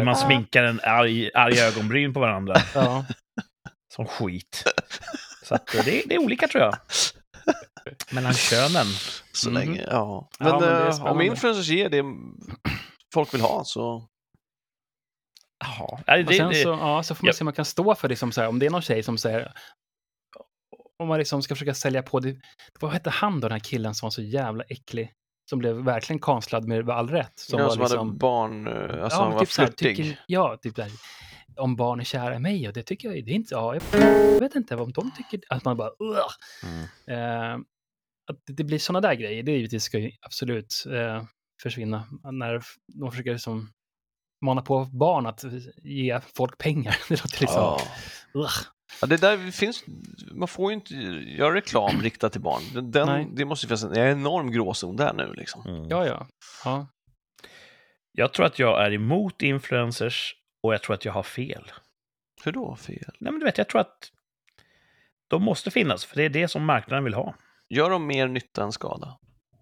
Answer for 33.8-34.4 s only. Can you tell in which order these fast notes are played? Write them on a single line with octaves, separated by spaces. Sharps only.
G#3 C#4 A3